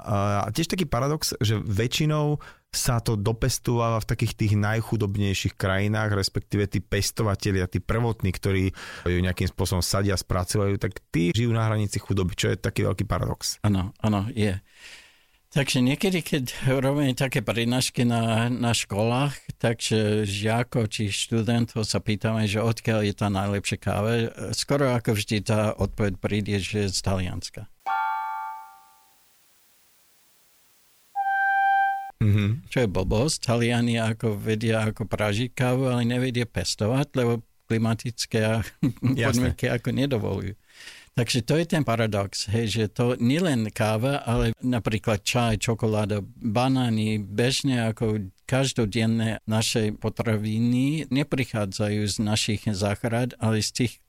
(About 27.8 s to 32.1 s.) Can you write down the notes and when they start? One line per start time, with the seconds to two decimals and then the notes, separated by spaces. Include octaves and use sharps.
27.86 G5 A5 C#6 D6 F6
31.18 G5